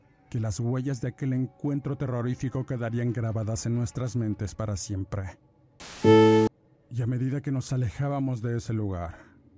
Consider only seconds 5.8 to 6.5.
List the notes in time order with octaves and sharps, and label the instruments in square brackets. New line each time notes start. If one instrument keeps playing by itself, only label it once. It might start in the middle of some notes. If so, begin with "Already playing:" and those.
[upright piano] A2 [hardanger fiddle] A4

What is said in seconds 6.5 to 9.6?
Y a medida que nos alejábamos de ese lugar,